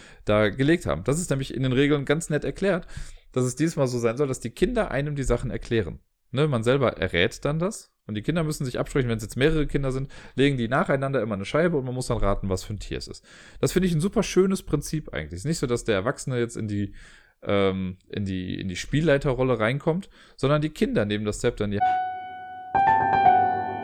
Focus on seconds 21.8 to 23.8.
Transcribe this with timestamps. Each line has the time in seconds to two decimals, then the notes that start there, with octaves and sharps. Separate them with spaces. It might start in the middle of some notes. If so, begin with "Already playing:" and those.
Already playing: F#5
22.75 G5
22.87 A5
23.00 G5
23.13 G5
23.25 F#5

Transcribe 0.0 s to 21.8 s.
da gelegt haben. Das ist nämlich in den Regeln ganz nett erklärt, dass es diesmal so sein soll, dass die Kinder einem die Sachen erklären. Ne, man selber errät dann das und die Kinder müssen sich absprechen, wenn es jetzt mehrere Kinder sind, legen die nacheinander immer eine Scheibe und man muss dann raten, was für ein Tier es ist. Das finde ich ein super schönes Prinzip eigentlich. Es ist nicht so, dass der Erwachsene jetzt in die ähm, in die in die Spielleiterrolle reinkommt, sondern die Kinder nehmen das Zepter in die